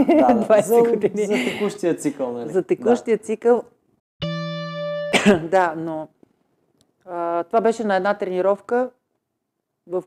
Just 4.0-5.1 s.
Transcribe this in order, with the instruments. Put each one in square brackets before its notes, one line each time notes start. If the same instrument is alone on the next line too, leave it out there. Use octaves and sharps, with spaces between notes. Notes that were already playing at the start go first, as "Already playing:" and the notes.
[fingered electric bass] E3 [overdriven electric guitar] D5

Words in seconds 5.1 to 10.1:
да, но а, това беше на една тренировка, в